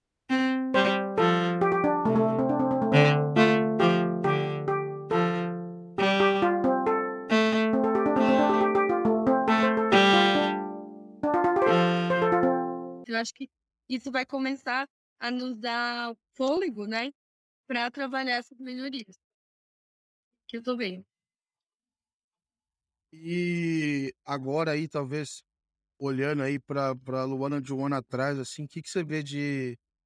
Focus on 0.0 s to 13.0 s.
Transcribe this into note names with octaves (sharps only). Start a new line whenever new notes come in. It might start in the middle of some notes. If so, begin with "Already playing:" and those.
C4
G3 C5
F3 A4
G4
G4
D4
C3 A3
A3
C4
D4
C4
C4
A3
D3 C4
A3 F4
F3 G4
D3 G4
G4
F3 A4
G3 G4
G4
F4
C4
A4
A3
C4
A4
G4
D4
A3 C4
C4
D4
G4
G4
G4
F4
A3
C4
A3 A4
C5
A4
G3 G4
F4
D4
D4
F4
F4
G4
C5
F3 A4
C5
A4
F4
C4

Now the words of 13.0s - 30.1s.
Eu acho que isso vai começar a nos dar fôlego, né, para trabalhar essas melhorias que eu tô vendo. E agora aí, talvez, olhando aí para Luana de um ano atrás, assim, o que, que você vê de